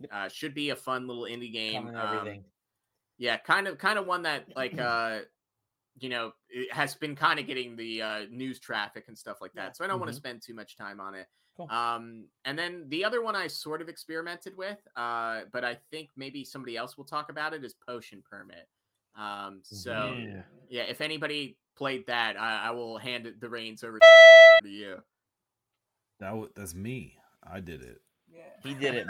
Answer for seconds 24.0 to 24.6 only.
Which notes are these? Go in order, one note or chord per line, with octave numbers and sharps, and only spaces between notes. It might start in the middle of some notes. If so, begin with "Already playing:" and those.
E5